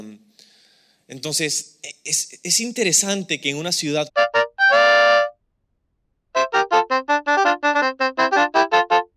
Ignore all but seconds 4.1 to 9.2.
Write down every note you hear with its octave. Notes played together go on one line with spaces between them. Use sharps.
D5 F5
A#4 D5
G5
D5 F5
C5 E5
G4 A#4
F4 A4
C4
D4
D4
G4
D4 F4
D4
D4
C4
C4
C4 E4
G4
D4 F4
E4 G4
F4 A4
F4 A4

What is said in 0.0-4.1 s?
entonces, es, interesante que en una ciudad